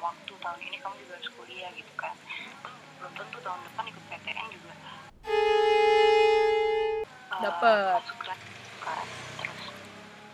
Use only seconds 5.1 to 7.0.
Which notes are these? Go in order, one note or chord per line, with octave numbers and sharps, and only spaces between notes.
G#4 A4